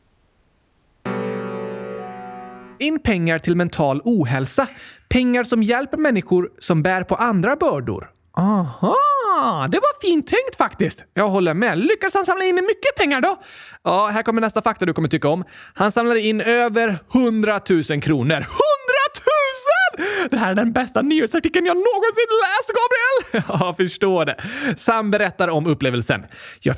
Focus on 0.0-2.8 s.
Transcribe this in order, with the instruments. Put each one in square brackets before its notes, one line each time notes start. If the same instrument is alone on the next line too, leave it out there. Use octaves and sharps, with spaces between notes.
[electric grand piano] B2 F#3 G3 [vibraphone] A4 B4 C#5
[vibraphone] F#5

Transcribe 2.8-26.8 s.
in pengar till mental ohälsa. Pengar som hjälper människor som bär på andra bördor. Aha, det var fint tänkt faktiskt. Jag håller med. Lyckades han samla in mycket pengar då? Ja, här kommer nästa fakta du kommer tycka om. Han samlade in över 100 000 kronor. Det här är den bästa nyhetsartikeln jag någonsin läst, Gabriel! Ja, förstår det. Sam berättar om upplevelsen. Jag